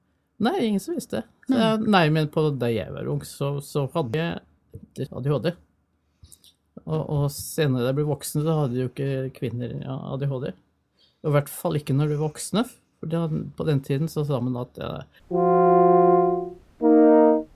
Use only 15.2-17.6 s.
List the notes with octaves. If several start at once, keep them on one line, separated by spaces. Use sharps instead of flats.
F3 F4 F#4
A#3 D#4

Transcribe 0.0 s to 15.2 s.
Nei, ingen som visste. Så, nei, men på, da jeg var ung, så, så hadde jeg ADHD. Og, og senere da jeg ble voksen, så hadde jo ikke kvinner ja, ADHD. Og I hvert fall ikke når du er voksne. For på den tiden så sa man at